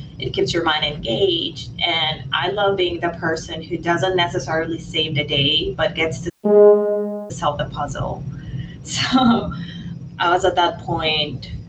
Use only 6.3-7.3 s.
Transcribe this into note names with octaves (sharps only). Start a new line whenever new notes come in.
G#3